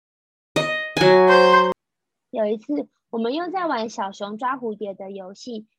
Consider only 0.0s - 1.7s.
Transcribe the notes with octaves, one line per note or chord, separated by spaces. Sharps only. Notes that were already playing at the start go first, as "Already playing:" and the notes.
D#5
F#3 G#5
C5